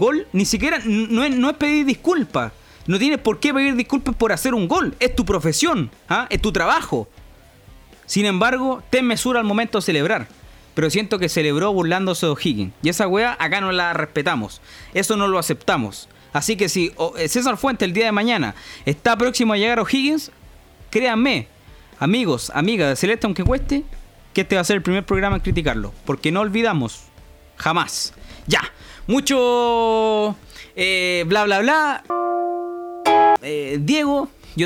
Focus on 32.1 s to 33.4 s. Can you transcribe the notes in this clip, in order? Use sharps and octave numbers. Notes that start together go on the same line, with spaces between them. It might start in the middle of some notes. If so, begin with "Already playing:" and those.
Already playing: F4 D5
E4 G#4 C#5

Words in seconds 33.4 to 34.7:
Eh, Diego, yo